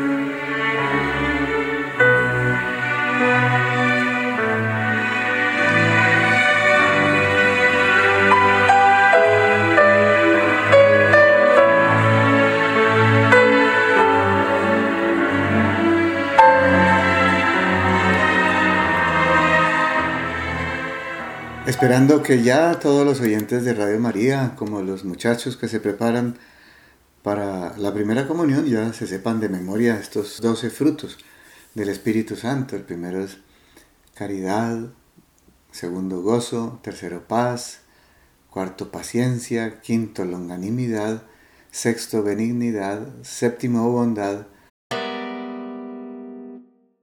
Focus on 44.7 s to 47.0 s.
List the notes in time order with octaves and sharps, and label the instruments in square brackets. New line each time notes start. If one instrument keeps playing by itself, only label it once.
[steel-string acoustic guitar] G3 G#3 B3 A#4 D5 E5